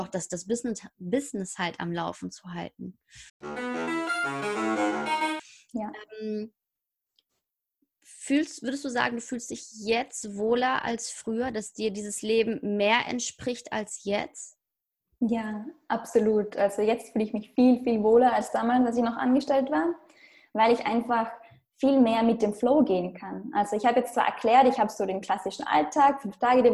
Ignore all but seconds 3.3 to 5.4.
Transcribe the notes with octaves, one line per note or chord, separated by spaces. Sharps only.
D2
B3
E2
E4
F5
C#3
G#3
A2
G#2
D2
D#4
D#4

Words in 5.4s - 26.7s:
Ja. Ähm, fühlst, würdest du sagen, du fühlst dich jetzt wohler als früher, dass dir dieses Leben mehr entspricht als jetzt? Ja, absolut. Also jetzt fühle ich mich viel, viel wohler als damals, als ich noch angestellt war, weil ich einfach viel mehr mit dem Flow gehen kann. Also ich habe jetzt zwar erklärt, ich habe so den klassischen Alltag, fünf Tage die